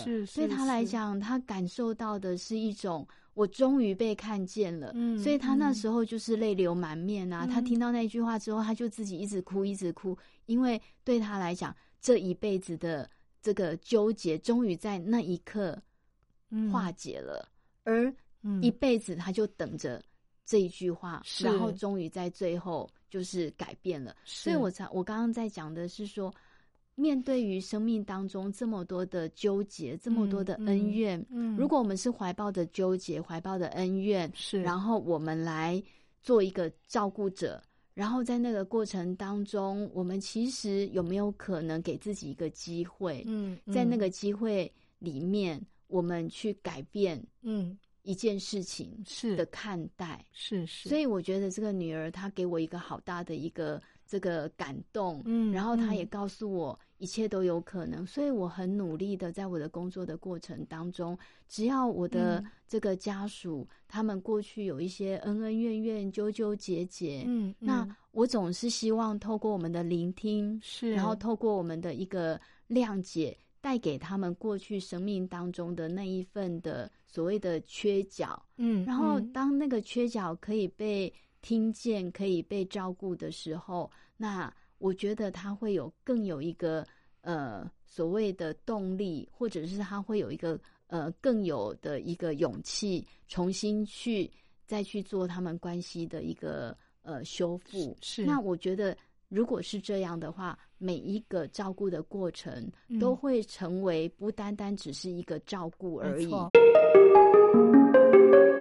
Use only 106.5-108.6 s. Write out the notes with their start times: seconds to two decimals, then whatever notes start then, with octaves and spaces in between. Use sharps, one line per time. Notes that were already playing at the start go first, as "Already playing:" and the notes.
106.55 A#4
106.75 D#5
106.95 G4
107.15 G#5
107.34 G#4
107.54 A#3
107.74 C#4
107.94 C5
108.13 G4
108.33 C#5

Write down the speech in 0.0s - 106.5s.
是是对她来讲，她感受到的是一种我终于被看见了。嗯所以她那嗯时候就是泪流满面啊。嗯她听到那句话之后，她就自己一直哭，一直哭，因为对她来讲，这一辈子的这个纠结，终于在那一刻嗯化解了，而嗯一辈子她就等着。这一句话，然后终于在最后就是改变了，所以我才我刚刚在讲的是说，面对于生命当中这么多的纠结，这么多的恩怨，嗯，如果我们是怀抱的纠结、怀抱的恩怨，是。然后我们来做一个照顾者，然后在那个过程当中，我们其实有没有可能给自己一个机会，嗯，个在那个机会里面，我们去改变嗯一件事情是。的看待。是是，所以我觉得这个女儿她给我一个好大的一个这个感动，嗯然后她嗯也告诉我一切都有可能，所以我很努力的在我的工作的过程当中，只要我的嗯。这个家属、他们过去有一些恩恩怨怨、纠纠结结，嗯，那嗯我总是希望透过我们的聆听，是，然后透过我们的一个谅解。带给他们过去生命当中的那一份的所谓的缺角，嗯，然后嗯。当那个缺角可以被听见、可以被照顾的时候，那我觉得他会有更有一个呃所谓的动力，或者是他会有一个呃更有的一个勇气，重新去再去做他们关系的一个呃修复。是。那我觉得如果是这样的话，每一个照顾的过程嗯都会成为不单单只是一个照顾而已，